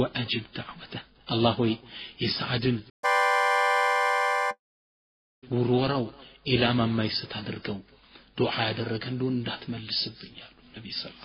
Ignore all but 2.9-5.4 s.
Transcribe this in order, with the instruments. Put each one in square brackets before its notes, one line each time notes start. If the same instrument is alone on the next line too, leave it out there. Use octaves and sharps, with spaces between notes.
[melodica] B4 D5 G5 C6